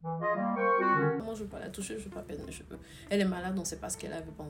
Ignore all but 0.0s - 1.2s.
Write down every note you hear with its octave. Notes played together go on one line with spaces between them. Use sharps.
E3
F4 G#4 D#5
G3 A#3
A#4 C5 G5 C#6
G3 C4 F4 F#4
D3 D#3 C#4